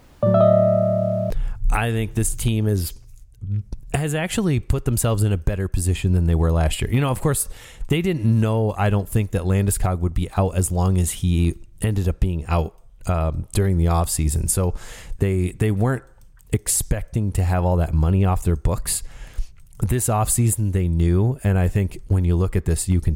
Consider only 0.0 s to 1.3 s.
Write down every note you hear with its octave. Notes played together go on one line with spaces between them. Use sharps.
A2 F#3 D5
E5
D#5